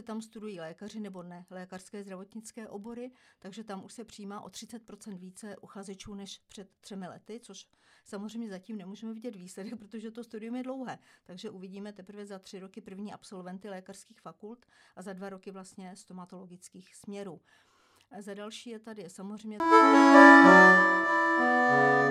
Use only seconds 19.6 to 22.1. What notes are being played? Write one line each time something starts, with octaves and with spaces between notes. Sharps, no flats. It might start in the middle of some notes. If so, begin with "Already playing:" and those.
Already playing: E4
A4
C#4
C#5
E4 D5
F#3 D5
E4
E4
B3
C#3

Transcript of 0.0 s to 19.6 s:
tam studují lékaři nebo ne, lékařské zdravotnické obory, takže tam už se přijímá o 30% více uchazečů než před třemi lety, což samozřejmě zatím nemůžeme vidět výsledek, protože to studium je dlouhé. Takže uvidíme teprve za tři roky první absolventy lékařských fakult a za dva roky vlastně stomatologických směrů. Za další je tady samozřejmě